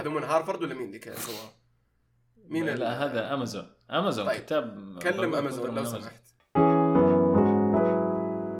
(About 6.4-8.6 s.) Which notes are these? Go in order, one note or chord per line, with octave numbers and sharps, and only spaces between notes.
E3 C#4 G#4
F#2 E3 B3
G#2 G#3 C#4 F#4
F#3 E4 G#4 B4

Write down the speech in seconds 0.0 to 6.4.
هذا من هارفرد ولا مين اللي سواه؟ مين لا هذا امازون امازون طيب. كتاب كلم امازون لو سمحت